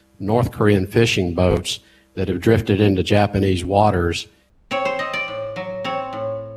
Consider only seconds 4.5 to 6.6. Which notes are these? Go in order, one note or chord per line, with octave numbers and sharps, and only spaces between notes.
C4 C#5
C5
C4 D#5
D5
A2
F#3
C4 C#5
A2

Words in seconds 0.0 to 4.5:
North Korean fishing boats that have drifted into Japanese waters.